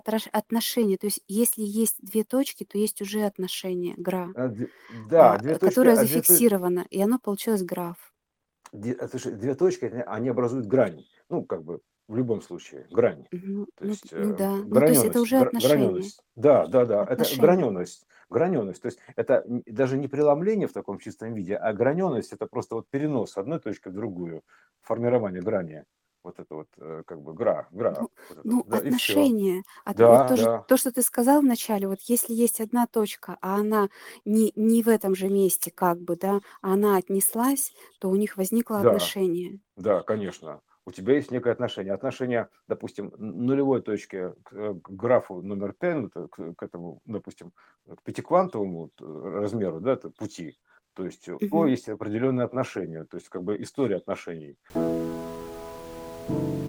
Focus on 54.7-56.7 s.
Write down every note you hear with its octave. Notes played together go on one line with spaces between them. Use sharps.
E3 B3 E4 G#4
F#2 C#3 E3 A3 D#4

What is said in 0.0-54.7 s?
отраж- отношение. То есть, если есть две точки, то есть уже отношение гра, а, да, а, две точки, которое а две, зафиксировано, и оно получилось граф. а, слушай, две точки, они, они образуют грань. Ну, как бы в любом случае, грань. Ну, То ну, есть ну э, да. Ну, то есть это уже граненость. Да, да, да, это Отношение. граненость. Граненость. То есть это даже не преломление в таком чистом виде, а граненость это просто вот перенос одной точки в другую, формирование грани. Вот это вот э, как бы гра, гра. Ну, Вот это, ну, да, и все. отношение. От- вот Да, то, же- да. то, что ты сказал вначале, вот если есть одна точка, а она не, не в этом же месте, как бы, да, а она отнеслась, то у них возникло Да, отношение. да, конечно. У тебя есть некое отношение. Отношение, допустим, нулевой точки к, э, к графу номер 10, это к, к этому, допустим, к пятиквантовому размеру, да, пути. То есть у него есть определенные отношения, то есть как бы история отношений.